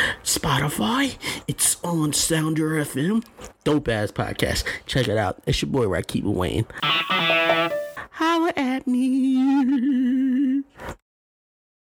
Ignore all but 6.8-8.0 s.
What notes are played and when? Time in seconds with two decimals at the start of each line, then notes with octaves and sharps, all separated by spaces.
6.83 D3
6.89 E3 C#6
7.10 F#3 D6
7.20 E3
7.30 E5
7.49 E5
7.70 D5